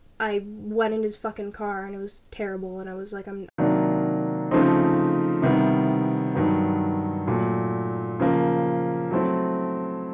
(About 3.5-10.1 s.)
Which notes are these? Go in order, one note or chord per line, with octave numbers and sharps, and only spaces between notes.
C3 D#3 F#3 A#3 D4
C#3 F3 A3 C4 D#4
C3 D#3 G3 B3 E4
G2 D#3 F#3 B3
A#2 F#3 A3
C#3 F3 A#3
F#3 A3 C4 E4 A4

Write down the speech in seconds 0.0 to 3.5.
I went in his fucking car and it was terrible, and I was like, I'm